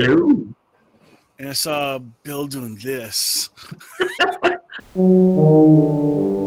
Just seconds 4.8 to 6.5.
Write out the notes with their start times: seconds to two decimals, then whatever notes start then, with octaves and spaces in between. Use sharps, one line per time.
4.97 F#3
5.35 D#3
5.73 D3
6.16 G2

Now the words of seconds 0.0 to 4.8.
Hello. And I saw Bill doing this. I